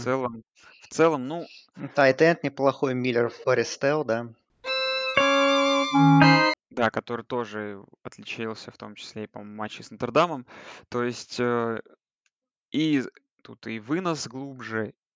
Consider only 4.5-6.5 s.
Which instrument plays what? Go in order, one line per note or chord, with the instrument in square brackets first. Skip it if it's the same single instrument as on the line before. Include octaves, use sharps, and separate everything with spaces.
[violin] C5 E6
[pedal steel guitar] C#4 C#5 [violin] C6 D6
[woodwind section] D#3 C#4
[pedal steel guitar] D#4 C5 [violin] B5 C7